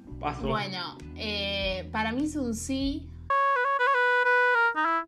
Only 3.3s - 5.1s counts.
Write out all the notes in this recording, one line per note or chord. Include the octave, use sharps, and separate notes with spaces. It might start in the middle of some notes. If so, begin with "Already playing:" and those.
Already playing: C#5
B4
C#5
B4
C#5
B4
B4
A#4
D#4
E4